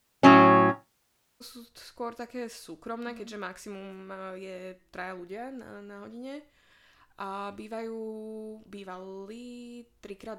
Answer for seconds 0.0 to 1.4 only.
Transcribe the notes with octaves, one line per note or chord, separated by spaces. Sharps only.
A2 F#3 C#4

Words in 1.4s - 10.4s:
sú skôr také súkromné, mm. keďže maximum e, je traja ľudia na, na hodine. A bývajú, bývali trikrát